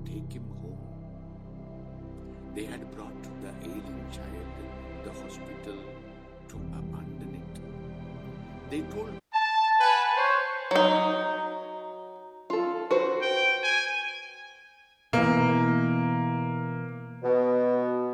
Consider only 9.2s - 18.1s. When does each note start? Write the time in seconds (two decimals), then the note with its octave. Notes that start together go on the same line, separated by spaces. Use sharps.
9.33 A5
9.80 B4 F#5 G#5 A5
10.16 C5 C#5
10.71 F#3 D#4
12.50 F4 A4
12.91 F#4 B4 C5
13.22 G5
13.63 G#5
15.13 B2 E3 A#3
17.23 B2